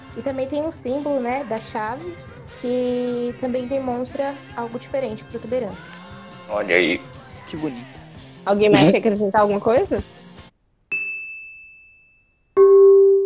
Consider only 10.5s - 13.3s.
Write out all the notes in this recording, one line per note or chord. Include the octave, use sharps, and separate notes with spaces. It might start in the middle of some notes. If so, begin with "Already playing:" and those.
E7
G4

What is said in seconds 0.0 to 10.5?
E também tem um símbolo, né, da chave, que também demonstra algo diferente, protuberância. Olha aí. Que bonito. Alguém mais quer acrescentar alguma coisa?